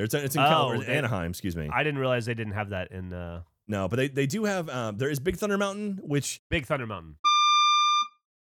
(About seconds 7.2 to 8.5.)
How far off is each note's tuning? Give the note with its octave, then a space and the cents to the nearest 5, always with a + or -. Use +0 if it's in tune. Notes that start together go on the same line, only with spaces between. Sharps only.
D6 +30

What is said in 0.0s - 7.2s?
Or It's, it's in Oh, California, they- Anaheim, excuse me. I didn't realize they didn't have that in uh, no, but they, they do have, uh, there is Big Thunder Mountain, which, Big Thunder Mountain.